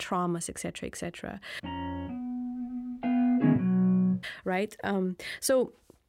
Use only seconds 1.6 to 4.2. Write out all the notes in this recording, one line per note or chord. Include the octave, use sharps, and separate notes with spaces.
F2 C#4 G#5 A#5
B3
B3 B4 F5 G5
D#3 G#3 B3 C#4 E4 G#4
B2 F#3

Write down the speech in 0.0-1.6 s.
traumas, etc., etc.